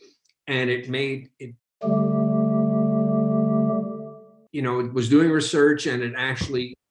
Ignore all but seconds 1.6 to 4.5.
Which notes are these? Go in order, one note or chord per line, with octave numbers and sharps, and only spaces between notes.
D3 G3 A3 G4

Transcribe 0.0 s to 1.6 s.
and it made it.